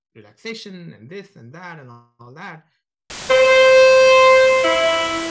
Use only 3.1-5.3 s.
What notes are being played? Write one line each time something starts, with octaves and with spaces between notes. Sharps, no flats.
C5
E4